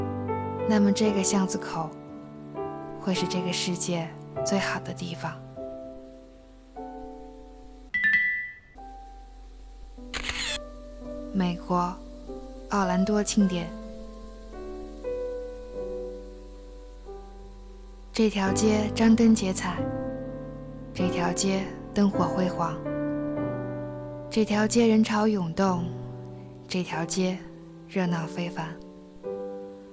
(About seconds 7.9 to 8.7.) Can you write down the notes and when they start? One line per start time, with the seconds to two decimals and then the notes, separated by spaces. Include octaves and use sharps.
7.94 B6
8.04 A6
8.13 B6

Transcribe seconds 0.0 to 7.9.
那么这个巷子口会是这个世界最好的地方。